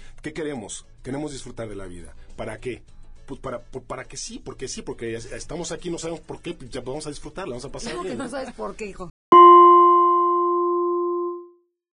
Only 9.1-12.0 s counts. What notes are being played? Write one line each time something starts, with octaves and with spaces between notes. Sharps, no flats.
F4 C6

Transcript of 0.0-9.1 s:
¿Qué queremos? Queremos disfrutar de la vida. ¿Para qué? Pues para, por- para que sí, porque sí, porque es- estamos aquí, no sabemos por qué, pues ya vamos a disfrutarla, vamos a pasar No, que no sabes por qué, hijo.